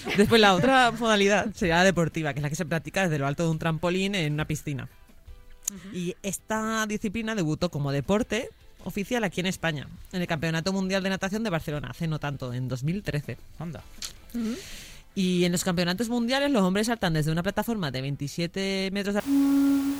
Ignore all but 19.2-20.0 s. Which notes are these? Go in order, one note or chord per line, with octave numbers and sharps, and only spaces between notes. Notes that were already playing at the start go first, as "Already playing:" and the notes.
C#4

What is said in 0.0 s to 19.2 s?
Después la otra modalidad sería la deportiva, que es la que se practica desde lo alto de un trampolín en una piscina. Y esta disciplina debutó como deporte oficial aquí en España, en el Campeonato Mundial de Natación de Barcelona, hace no tanto, en 2013. Anda. Y en los campeonatos mundiales los hombres saltan desde una plataforma de 27 metros de